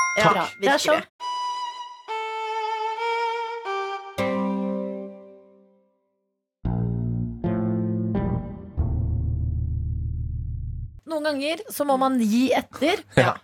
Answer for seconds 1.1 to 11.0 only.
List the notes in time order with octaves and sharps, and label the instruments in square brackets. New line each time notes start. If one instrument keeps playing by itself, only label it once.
[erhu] B5
A4
A#4
G4
[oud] G3 C4
[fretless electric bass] A#1
A2 F3
E1 A#1 G3
[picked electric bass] D#1 D#2 A2 C3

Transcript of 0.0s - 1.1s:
Ja. Det er sånn.